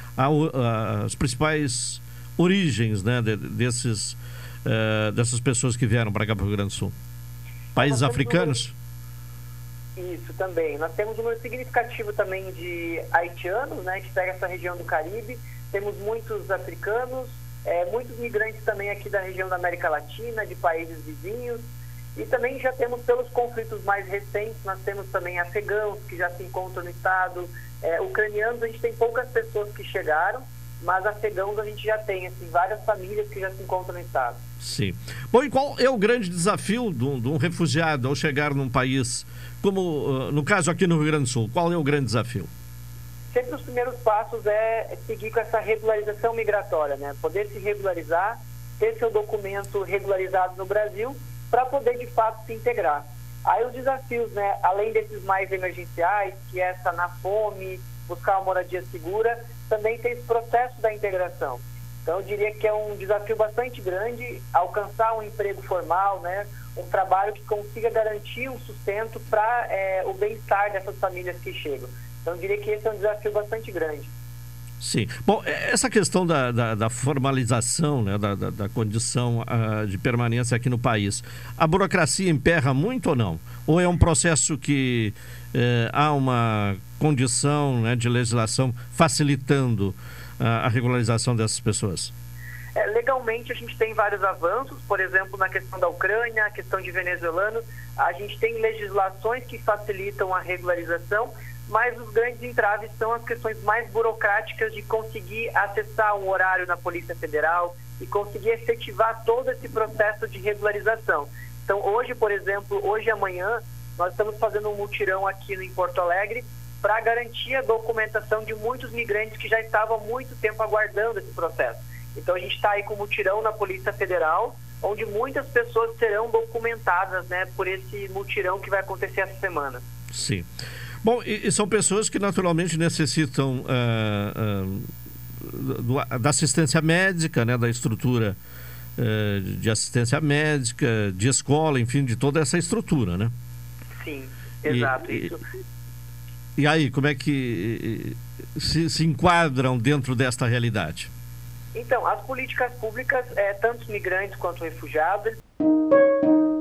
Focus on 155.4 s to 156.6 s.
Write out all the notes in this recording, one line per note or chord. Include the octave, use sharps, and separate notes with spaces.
D#4
C#5
D#4